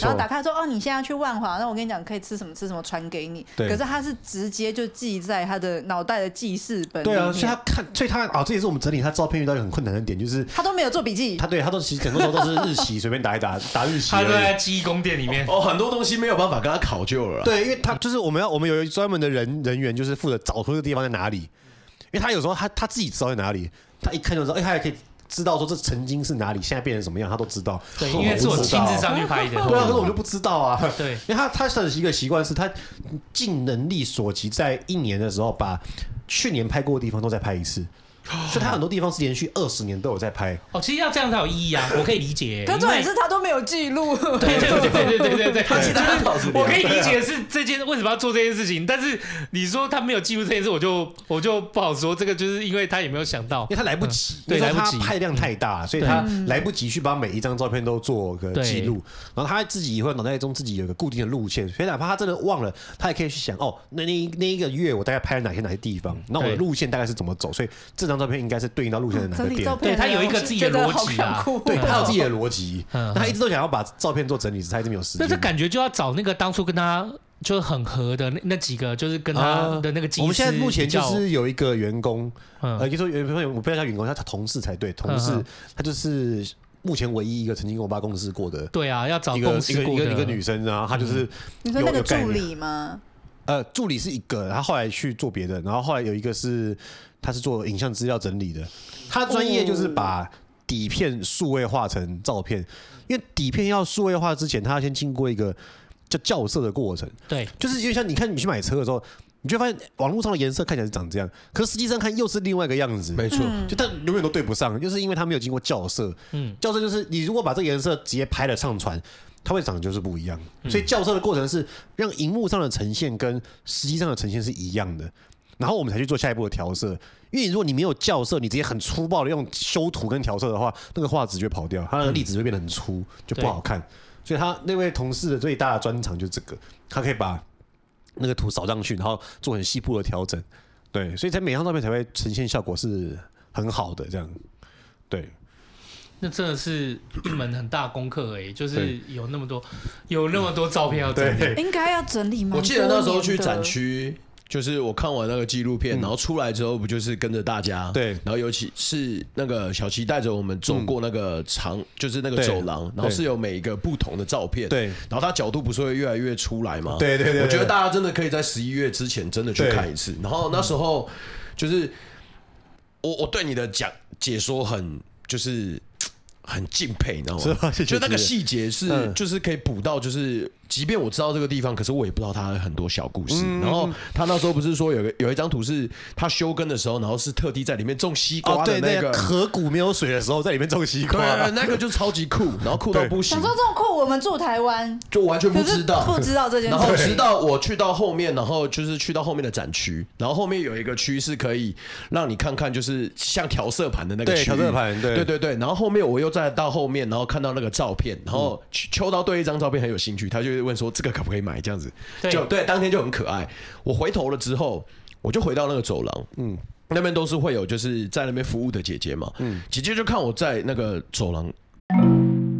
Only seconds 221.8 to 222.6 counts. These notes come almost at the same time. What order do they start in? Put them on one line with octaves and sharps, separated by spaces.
F#3 A#3 C3 E4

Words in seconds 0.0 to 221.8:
然后打开说哦，你现在要去万华，那我跟你讲可以吃什么吃什么，传给你。对。可是他是直接就记在他的脑袋的记事本。对啊，所以他看，所以他啊，这也是我们整理他照片遇到一个很困难的点，就是他都没有做笔记。他对他都其实很多时候都是日期随便打一打，打日期。他都在记忆宫殿里面哦，很多东西没有办法跟他考究了。对，因为他就是我们要我们有一专门的人人员，就是负责找出这个地方在哪里。因为他有时候他他自己知道在哪里，他一看就知道，哎，他也可以。知道说这曾经是哪里，现在变成什么样，他都知道。对，因为是我亲自上去拍的。对啊，可是我就不知道啊。对，因为他他的一个习惯是他尽能力所及，在一年的时候把去年拍过的地方都再拍一次。所以他很多地方是连续二十年都有在拍。哦，其实要这样才有意义啊，我可以理解。可重点是他都没有记录，对对对对对对对， 他其他我可以理解是这件为什么要做这件事情，但是你说他没有记录这件事，我就我就不好说。这个就是因为他也没有想到，因为他来不及，对，来不及，拍量太大，所以他来不及去把每一张照片都做个记录。然后他自己也会脑袋中自己有个固定的路线，所以哪怕他真的忘了，他也可以去想哦，那那那一个月我大概拍了哪些哪些地方，那我的路线大概是怎么走，所以这张照片应该是对应到。路线的哪个点？对，他有一个自己的逻辑啊，对，他有自己的逻辑。他一直都想要把照片做整理，他一直没有时间。那这感觉就要找那个当初跟他就很合的那那几个，就是跟他的那个。我们现在目前就是有一个员工，呃，就说员工，我不要叫员工，他他同事才对，同事，他就是目前唯一一个曾经跟我爸共事过的。对啊，要找一个一个一个一个女生，然后他就是你说那个助理吗？呃，助理是一个，他后来去做别的，然后后来有一个是，他是做影像资料整理的，他专业就是把底片数位化成照片，因为底片要数位化之前，他要先经过一个叫校色的过程。对，就是因为像你看你去买车的时候，你就发现网络上的颜色看起来是长这样，可是实际上看又是另外一个样子。没错，就但永远都对不上，就是因为他没有经过校色。嗯，校色就是你如果把这个颜色直接拍了上传。它会长得就是不一样，所以校色的过程是让荧幕上的呈现跟实际上的呈现是一样的，然后我们才去做下一步的调色。因为如果你没有校色，你直接很粗暴的用修图跟调色的话，那个画质就会跑掉，它的粒子会变得很粗，就不好看。所以他那位同事的最大的专长就是这个，他可以把那个图扫上去，然后做很细部的调整。对，所以在每张照片才会呈现效果是很好的，这样对。那真的是一门很大功课哎，就是有那么多有那么多照片要整理，应该要整理吗？我记得那时候去展区，就是我看完那个纪录片，然后出来之后，不就是跟着大家对，然后尤其是那个小齐带着我们走过那个长，就是那个走廊，然后是有每一个不同的照片，对，然后它角度不是会越来越出来吗？对对对，我觉得大家真的可以在十一月之前真的去看一次，然后那时候就是我我对你的讲解说很就是。很敬佩，你知道吗？就那个细节是，就是可以补到，就是。即便我知道这个地方，可是我也不知道它很多小故事。嗯、然后他那时候不是说有个有一张图是他休耕的时候，然后是特地在里面种西瓜的那个河谷没有水的时候，在里面种西瓜，对，那个就超级酷，然后酷到不行。想说这么酷，我们住台湾就完全不知道，不知道这件事。然后直到我去到后面，然后就是去到后面的展区，然后后面有一个区是可以让你看看，就是像调色盘的那个区，调色盘，对对对对。然后后面我又再到后面，然后看到那个照片，然后秋刀对一张照片很有兴趣，他就问说这个可不可以。可以买这样子，就对，当天就很可爱。我回头了之后，我就回到那个走廊，嗯，那边都是会有就是在那边服务的姐姐嘛，嗯，姐姐就看我在那个走廊